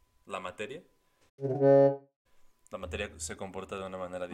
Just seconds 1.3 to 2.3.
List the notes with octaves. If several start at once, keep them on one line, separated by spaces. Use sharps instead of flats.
C#3
C3
D3
C#3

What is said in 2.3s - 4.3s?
La materia se comporta de una manera Ajá.